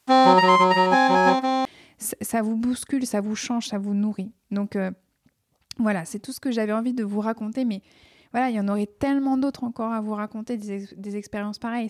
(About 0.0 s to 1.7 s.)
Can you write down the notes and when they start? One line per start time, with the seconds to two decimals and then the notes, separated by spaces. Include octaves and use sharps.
0.09 C4
0.26 F#3
0.37 A#5
0.42 F#3
0.48 C6
0.59 F#3
0.70 A#5
0.76 F#3
0.92 C4 G#5
1.09 F#3 G#5
1.26 C4
1.43 C4